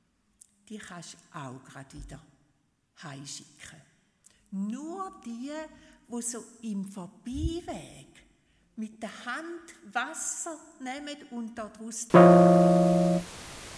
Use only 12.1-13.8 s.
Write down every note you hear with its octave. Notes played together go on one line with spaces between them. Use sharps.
F3 E4 C#5 D#5 F5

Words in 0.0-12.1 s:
die kannst du auch gerade wieder heimschicken. Nur die, die so im Vorbeiweg mit der Hand Wasser nehmen und daraus